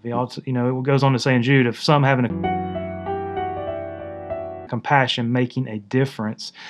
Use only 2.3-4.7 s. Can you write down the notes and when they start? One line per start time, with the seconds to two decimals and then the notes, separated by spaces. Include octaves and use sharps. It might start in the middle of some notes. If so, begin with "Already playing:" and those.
Already playing: F#2 E3
2.43 F#4 F#5
2.75 E5
3.06 G4 G5
3.37 F#4 F#5
3.57 D5
3.67 E5
3.99 D5
4.30 E5